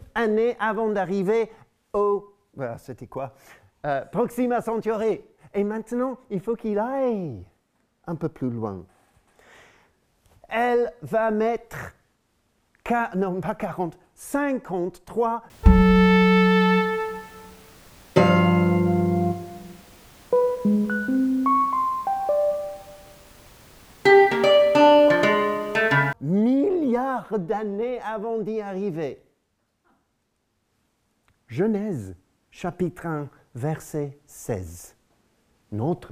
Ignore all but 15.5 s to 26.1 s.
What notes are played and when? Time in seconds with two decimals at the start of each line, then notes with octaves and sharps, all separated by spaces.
15.66 F#3 A4
18.16 G2 F3 F5
20.33 B4
20.65 G#3
20.90 F#6
21.08 C4
21.46 C#6
21.73 C6
22.07 G5
22.29 D5
24.05 G4
24.31 A#3
24.44 D5
24.75 D4
25.10 F3
25.23 G#3
25.75 A3
25.91 C#3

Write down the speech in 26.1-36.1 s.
milliards d'années avant d'y arriver. Genèse, chapitre 1, verset 16. Notre